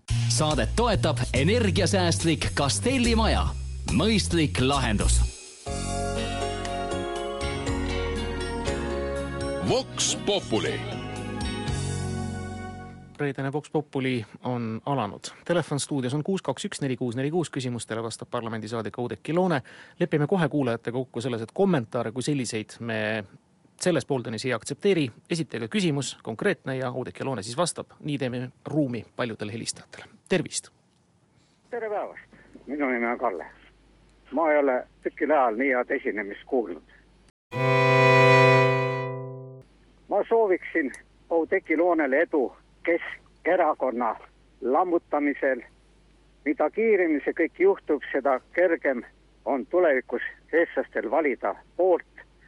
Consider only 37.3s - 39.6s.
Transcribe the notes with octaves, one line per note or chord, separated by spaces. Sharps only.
C3 B4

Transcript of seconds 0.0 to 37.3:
saadet toetab energiasäästlik Castelli maja. mõistlik lahendus Vox Populi reedene Vox Populi on alanud. Telefon stuudios on kuus, kaks, üks, neli, kuus, neli, kuus, küsimustele vastab parlamendisaadik Oudekki Loone. lepime kohe kuulajatega kokku selles, et kommentaare kui selliseid me selles pooltunnis ei aktsepteeri. esitage küsimus, konkreetne ja Oudekki Loone siis vastab. nii teeme ruumi paljudele helistajatele. tervist! tere päevast, minu nimi on Kalle. ma ei ole tükil ajal nii head esinemist kuulnud.